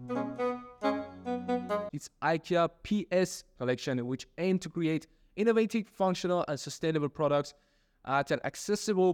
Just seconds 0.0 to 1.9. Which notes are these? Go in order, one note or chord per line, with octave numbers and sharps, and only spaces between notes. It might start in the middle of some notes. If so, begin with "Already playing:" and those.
Already playing: B2
B3
G#3 C#4
B3
F#2 F#3 G#3 C#4
B3
B3
G#3